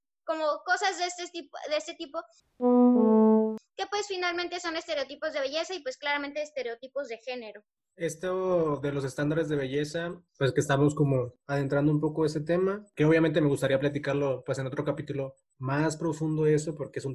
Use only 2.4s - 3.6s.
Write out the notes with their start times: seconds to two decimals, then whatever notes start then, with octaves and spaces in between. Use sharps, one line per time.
2.61 B3
2.95 A3